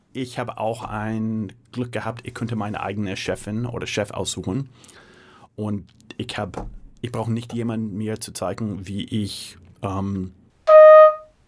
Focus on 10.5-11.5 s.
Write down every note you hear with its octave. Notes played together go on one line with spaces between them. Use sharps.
D#5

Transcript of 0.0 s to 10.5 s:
Ich habe auch ein Glück gehabt, ich könnte meine eigene Chefin oder Chef aussuchen. Und ich habe, ich brauche nicht jemanden mir zu zeigen, wie ich ähm,